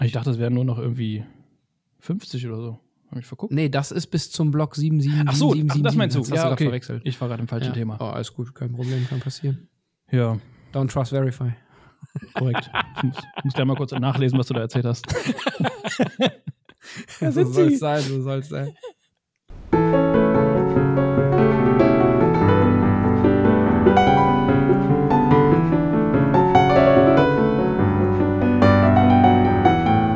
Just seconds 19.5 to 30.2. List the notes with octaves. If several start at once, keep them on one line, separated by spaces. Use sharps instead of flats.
E3 A4
C#4
A3 B4
C#3 A4
F#3
C#3
C#4
C#3
F#4
A3 G4
A4
B2
G4
C#4 E4
B2 F#4
E3 A4
A4
G2
B4
B3 B4
G2
B2 A4
D4 G4
A3 B4
E2
G3 B4
F#5
C#3 G5
B5
B3
C#3
G3
D3
B3 A5
D3 B5
E3
D4
A3
C#3
F#3 A5
C#3 F#5
D5
C#4 E5
C#5
C#3 F#4
E4
D3 B4
A3
F#3
G2
F#3
D4
B3
G2 D5
B2 E5
F#5
B3
G5
F#3 F#5
E2 G5
E3 F#5
A2 G5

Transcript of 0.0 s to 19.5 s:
Ich dachte, es wären nur noch irgendwie 50 oder so. Habe ich verguckt? Nee, das ist bis zum Block 77. Ach so, 7, 7, das meinst du? Ja, okay. verwechselt. Ich war gerade im falschen ja. Thema. Oh, alles gut, kein Problem, kann passieren. Ja. Don't trust verify. Korrekt. Ich muss, muss gleich mal kurz nachlesen, was du da erzählt hast. so soll es sein, so soll es sein.